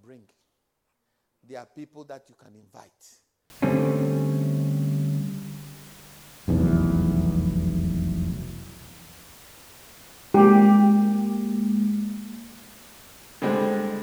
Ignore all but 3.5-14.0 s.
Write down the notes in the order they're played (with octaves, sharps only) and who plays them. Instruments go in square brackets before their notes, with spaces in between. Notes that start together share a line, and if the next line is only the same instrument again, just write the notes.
[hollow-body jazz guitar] D3 G3 A3 C4 C#4
[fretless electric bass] F1 B1 E2
[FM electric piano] G#3 A#3 [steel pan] G4
[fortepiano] D3 G3 G#3 C4